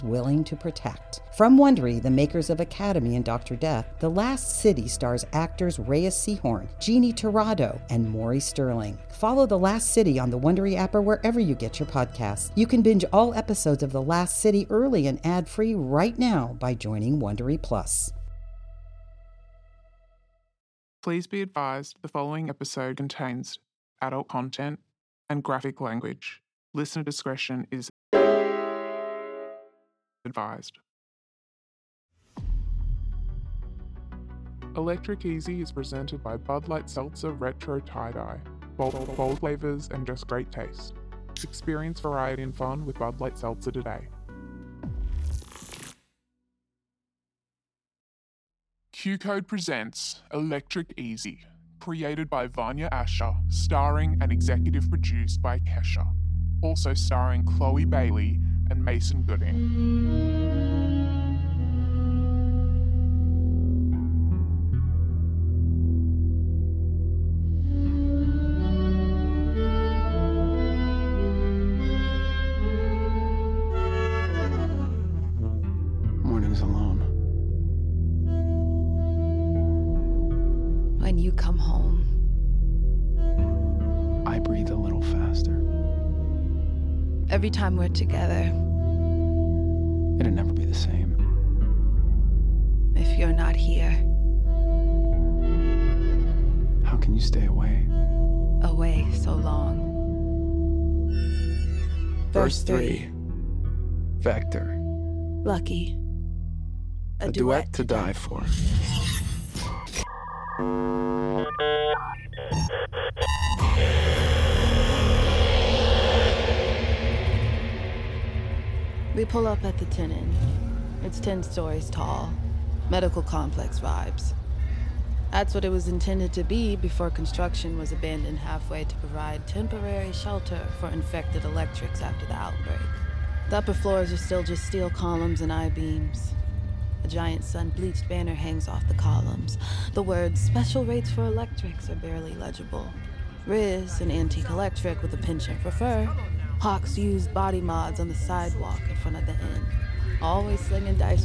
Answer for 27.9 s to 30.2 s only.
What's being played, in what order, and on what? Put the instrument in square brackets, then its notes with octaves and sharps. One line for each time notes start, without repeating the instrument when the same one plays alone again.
[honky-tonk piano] G#3 C#4 E4 G4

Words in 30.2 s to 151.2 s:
advised. Electric Easy is presented by Bud Light Seltzer Retro Tie Dye. Bold, bold flavors and just great taste. Experience variety and fun with Bud Light Seltzer today. Q Code presents Electric Easy, created by Vanya Asher, starring and executive produced by Kesha. Also starring Chloe Bailey and Mason Gooding. Every time we're together, It'll never be the same. if you're not here, How can you stay away? away so long. Verse 3 Vector. Lucky. A, duet, to die for. We pull up at the Tin Inn. It's 10 stories tall. Medical complex vibes. That's what it was intended to be before construction was abandoned halfway to provide temporary shelter for infected electrics after the outbreak. The upper floors are still just steel columns and I beams. A giant sun bleached banner hangs off the columns. The words special rates for electrics are barely legible. Riz, an antique electric with a penchant for fur, Hawks used body mods on the sidewalk in front of the inn. Always slinging dice